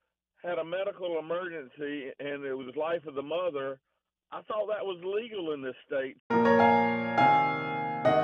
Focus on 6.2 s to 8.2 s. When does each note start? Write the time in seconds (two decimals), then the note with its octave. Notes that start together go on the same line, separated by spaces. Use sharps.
6.30 A#2 F3 A#4
6.45 A#4 C#5
6.59 F5 G#5
7.18 C3 D#3 F5 G#5
8.05 C3 D#3 D#5 F#5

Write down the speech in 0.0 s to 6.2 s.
had a medical emergency and it was life of the mother, I thought that was legal in this state.